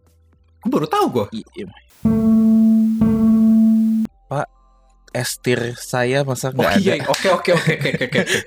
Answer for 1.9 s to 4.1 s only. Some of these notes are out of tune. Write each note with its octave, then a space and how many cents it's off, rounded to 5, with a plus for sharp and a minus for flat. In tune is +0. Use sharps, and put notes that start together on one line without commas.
A3 +15
A3 +15